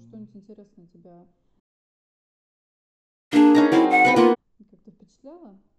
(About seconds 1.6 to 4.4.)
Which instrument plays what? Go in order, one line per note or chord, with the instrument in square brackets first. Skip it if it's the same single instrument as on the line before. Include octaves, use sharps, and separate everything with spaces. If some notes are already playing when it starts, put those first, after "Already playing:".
[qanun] A#3 G#4 [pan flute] D4
[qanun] C#4 D#4 A#5
[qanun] F#3 C4 F5 [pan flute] E4
[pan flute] F#5
[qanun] B3 C4 B4
[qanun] A#3 B3 F#5 [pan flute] F4